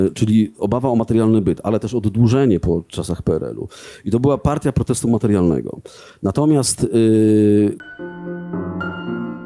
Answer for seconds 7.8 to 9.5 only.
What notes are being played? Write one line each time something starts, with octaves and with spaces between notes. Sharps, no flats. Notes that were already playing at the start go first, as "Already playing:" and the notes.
Already playing: F#6
F3
F3
F#2
F3 F6
A#2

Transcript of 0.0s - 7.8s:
Y, Czyli obawa o materialny byt, ale też oddłużenie po czasach PRL-u. I to była partia protestu materialnego. Natomiast y,